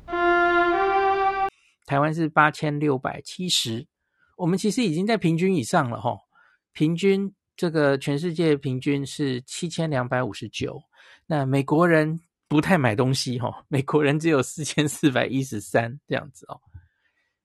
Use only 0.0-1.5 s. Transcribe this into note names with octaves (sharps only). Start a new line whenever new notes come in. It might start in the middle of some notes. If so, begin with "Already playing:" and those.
F4
G4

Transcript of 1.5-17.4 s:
台湾是八千六百七十，我们其实已经在平均以上了哈。平均这个全世界平均是七千两百五十九，那美国人不太买东西哈，美国人只有四千四百一十三这样子哦。